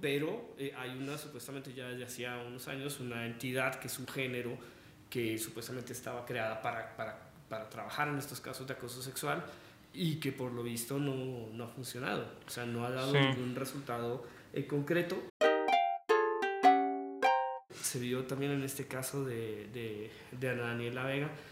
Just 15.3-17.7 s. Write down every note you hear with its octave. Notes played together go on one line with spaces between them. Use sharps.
D#4 G4 A#4 D#5
F5 G5
F4 G#4 A4 C#5
G4
C#4 G4 E5 F#5
C5 G5 A#5